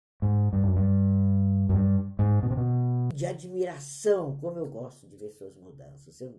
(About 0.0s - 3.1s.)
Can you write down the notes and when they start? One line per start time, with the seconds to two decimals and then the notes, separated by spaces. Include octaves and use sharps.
0.22 G#2
0.53 G2
0.64 F#2
0.76 G2
1.69 F#2
1.75 G2
2.19 G#2
2.43 B2
2.51 C3
2.57 B2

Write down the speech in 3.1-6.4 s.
de admiração, como eu gosto de ver suas mudanças, você não